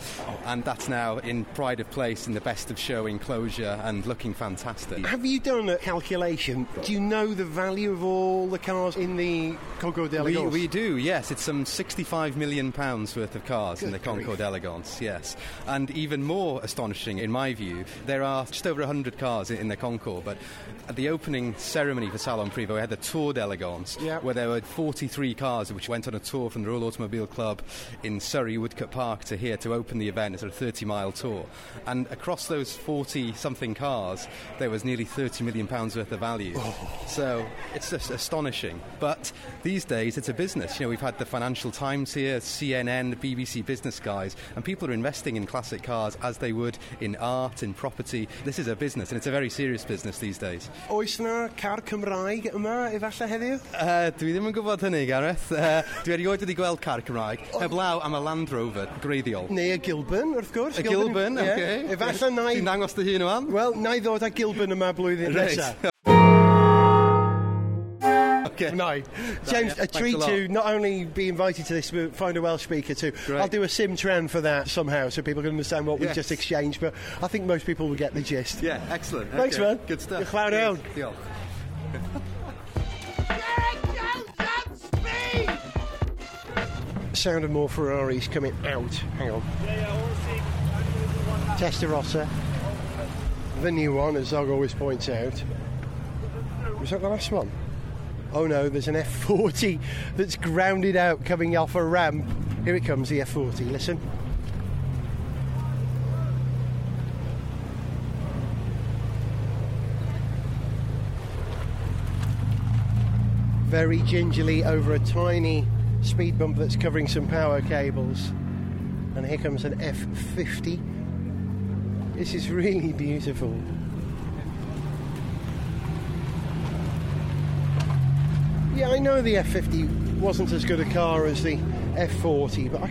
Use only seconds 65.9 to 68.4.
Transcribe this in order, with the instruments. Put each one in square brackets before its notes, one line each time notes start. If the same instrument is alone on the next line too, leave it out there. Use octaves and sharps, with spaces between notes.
[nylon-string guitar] G#2 F3 A#4 [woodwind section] C3 E3 G#4 [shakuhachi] A#5
[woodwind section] C#3 C4 [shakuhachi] G5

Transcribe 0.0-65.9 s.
Oh. And that's now in pride of place in the best of show enclosure and looking fantastic. Have you done a calculation? Do you know the value of all the cars in the Concours We, d'Elegance? we do, yes. It's some 65 million pounds worth of cars in the Good Concorde grief. Elegance, yes. And even more astonishing, in my view, there are just over 100 cars in, in the Concours, but at the opening ceremony for Salon Privé, we had the Tour d'Elegance, Yeah. where there were 43 cars which went on a tour from the Royal Automobile Club in Surrey, Woodcote Park, to here to open the event, It's a 30 mile tour. And across those 40 something cars, there was nearly 30 million pounds worth of value. Oh. So it's just astonishing. But these days, it's a business. You know, we've had the Financial Times here, CNN, BBC business guys, and people are investing in classic cars as they would in art, in property. This is a business, and it's a very serious business these days. Oes na car Cymraeg yma efallai heddiw? Uh, dwi ddim yn gwybod hynny, Gareth. Uh, dwi erioed wedi gweld car Cymraeg. Heblaw am y Land Rover greiddiol. Neu y Gilbern, wrth gwrs. Y Gilbern, ie. okay. Efallai na i... Ti'n dangos dy hun o'n? Well, na i ddod â Gilbern yma blwyddyn Reit, nesaf.